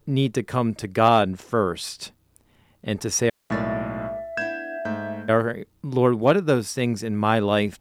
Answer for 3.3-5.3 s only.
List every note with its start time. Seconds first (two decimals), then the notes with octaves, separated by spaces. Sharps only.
3.50 B1 A2 G#3 A#3 D5 E5 A6
4.37 B3 D4 E4 G6 G#6 E7
4.85 G#2 A3 G6